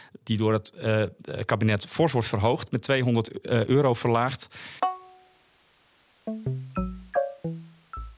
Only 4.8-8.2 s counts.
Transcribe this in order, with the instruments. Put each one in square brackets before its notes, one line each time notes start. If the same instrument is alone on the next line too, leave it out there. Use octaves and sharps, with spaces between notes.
[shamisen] F#4
[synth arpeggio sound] A3
C3
A1 F#3 E6 D#7
C#5 D5 F5 D6 G6 G#6
E3
A1 E6